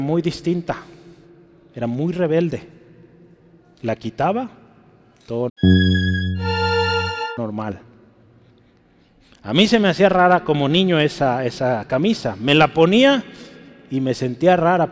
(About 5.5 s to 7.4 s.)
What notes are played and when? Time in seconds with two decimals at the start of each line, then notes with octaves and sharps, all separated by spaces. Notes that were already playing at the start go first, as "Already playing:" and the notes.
5.63 F#2 G#6
6.42 A#4 A5 F6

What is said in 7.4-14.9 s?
normal. A mí se me hacía rara como niño esa, esa camisa. Me la ponía y me sentía rara,